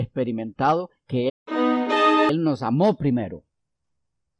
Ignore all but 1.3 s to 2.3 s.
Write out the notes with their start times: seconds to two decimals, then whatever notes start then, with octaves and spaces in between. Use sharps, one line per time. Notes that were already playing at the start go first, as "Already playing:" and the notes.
1.51 B3 D#4
1.90 D#4 G#4 D#5 A5